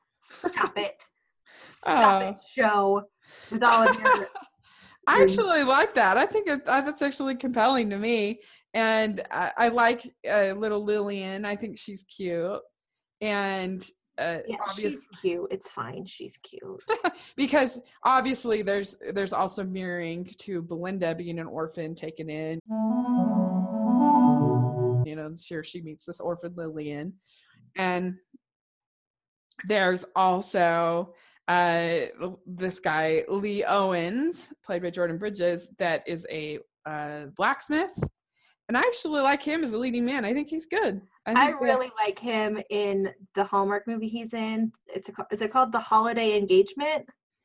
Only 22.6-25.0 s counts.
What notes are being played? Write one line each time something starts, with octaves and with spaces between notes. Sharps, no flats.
A3
B3
B3
F#3
A3
F#3
A3
B3
D4
B3
D3
B2
B2